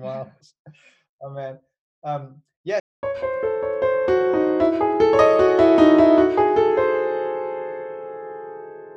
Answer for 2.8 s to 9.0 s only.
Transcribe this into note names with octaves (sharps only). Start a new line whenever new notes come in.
C#5
C5
A4
C#5
C5
F#4
D#4
E4
G#4
A4
C#5
D#5
F#4
E4
D#4
E4
F#4
G#4
A4
C5